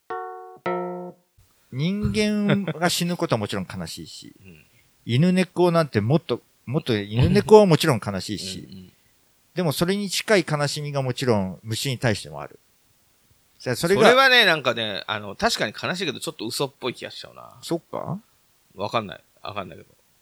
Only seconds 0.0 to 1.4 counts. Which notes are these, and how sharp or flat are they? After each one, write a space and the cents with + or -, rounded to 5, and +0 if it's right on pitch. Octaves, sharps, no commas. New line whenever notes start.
F#4 +0 A#4 -45
F3 +35 A#4 +0 E5 +0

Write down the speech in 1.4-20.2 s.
人間が死ぬことはもちろん悲しいし、うん犬猫なんてもっと、もっと犬猫はもちろん悲しいし、でもそれに近い悲しみがもちろん虫に対してもある。そそれが、れはね、なんかね、あの、確かに悲しいけど、ちょっと嘘っぽい気がしちゃうな。そっか？わかんない。わかんないけど。